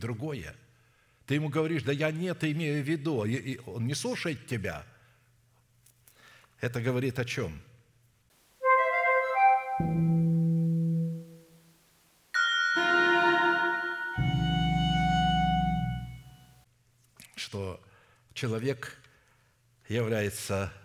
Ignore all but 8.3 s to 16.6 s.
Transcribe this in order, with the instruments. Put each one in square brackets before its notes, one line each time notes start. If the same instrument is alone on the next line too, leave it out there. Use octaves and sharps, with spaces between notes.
[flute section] C5
E5
F5
C5
E6
G5
[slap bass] E3
[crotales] F6 F#6 A#6
[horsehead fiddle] F4 A#5
[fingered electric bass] B1 C#3 E3 [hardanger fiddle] F#5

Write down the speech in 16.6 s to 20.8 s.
Что человек является